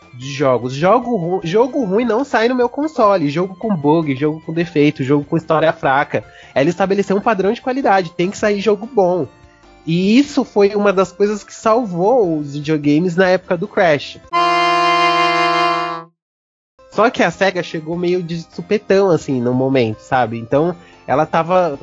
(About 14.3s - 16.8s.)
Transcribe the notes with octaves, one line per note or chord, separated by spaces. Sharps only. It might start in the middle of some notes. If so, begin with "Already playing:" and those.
E3 F4 C6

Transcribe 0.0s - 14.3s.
de jogos. Jogo, ru jogo ruim não sai no meu console. Jogo com bug, jogo com defeito, jogo com história fraca. Ela estabeleceu um padrão de qualidade. Tem que sair jogo bom. E isso foi uma das coisas que salvou os videogames na época do Crash.